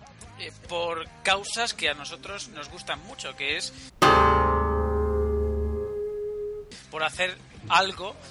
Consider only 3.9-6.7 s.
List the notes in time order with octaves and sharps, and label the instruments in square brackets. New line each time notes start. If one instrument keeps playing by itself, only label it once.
[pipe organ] D2 [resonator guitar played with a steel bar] G#2 C3 [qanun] G3 A4 [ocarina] G#4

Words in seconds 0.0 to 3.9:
eh, por causas que a nosotros nos gustan mucho, que es